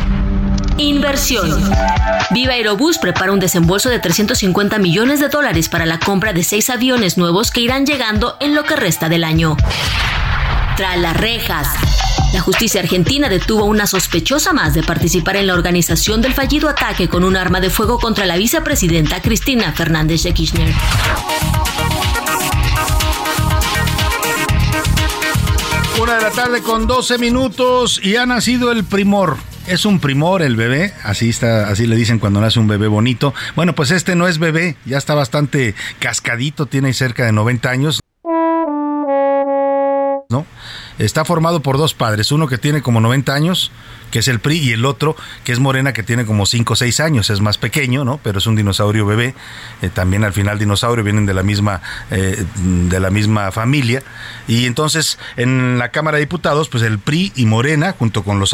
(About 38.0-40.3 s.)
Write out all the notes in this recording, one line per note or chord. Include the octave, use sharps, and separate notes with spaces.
E4
D4
C#4
C#4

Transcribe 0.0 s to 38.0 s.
Inversión. Viva Aerobús prepara un desembolso de 350 millones de dólares para la compra de seis aviones nuevos que irán llegando en lo que resta del año. Tras las rejas. La justicia argentina detuvo a una sospechosa más de participar en la organización del fallido ataque con un arma de fuego contra la vicepresidenta Cristina Fernández de Kirchner. Una de la tarde con 12 minutos y ha nacido el primor es un primor el bebé, así está, así le dicen cuando nace un bebé bonito. Bueno, pues este no es bebé, ya está bastante cascadito, tiene cerca de 90 años,